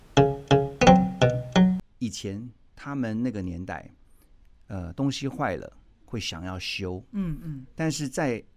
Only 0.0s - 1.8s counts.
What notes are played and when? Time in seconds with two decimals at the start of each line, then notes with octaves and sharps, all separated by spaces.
0.17 C#3
0.51 C#3
0.82 B3
0.87 F#3 C4
1.22 B2
1.56 F#3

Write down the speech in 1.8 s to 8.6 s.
以前他们那个年代，呃，东西坏了。”会想要修，嗯嗯，但是在